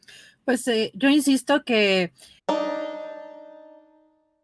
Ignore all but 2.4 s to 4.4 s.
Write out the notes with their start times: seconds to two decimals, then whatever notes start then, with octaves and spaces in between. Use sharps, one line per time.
2.49 D4 D#4